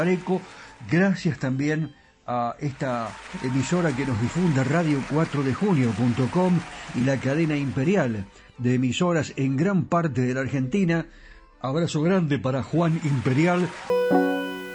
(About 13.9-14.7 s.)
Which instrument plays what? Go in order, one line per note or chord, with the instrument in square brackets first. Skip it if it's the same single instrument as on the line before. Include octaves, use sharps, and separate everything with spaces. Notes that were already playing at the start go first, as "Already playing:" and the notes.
Already playing: [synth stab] F#3 F#4 [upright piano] B4
[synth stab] F#3 C#4 F#4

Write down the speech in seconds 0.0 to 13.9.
Areco, gracias también a esta emisora que nos difunde Radio 4 de Junio.com y la cadena imperial de emisoras en gran parte de la Argentina. Abrazo grande para Juan Imperial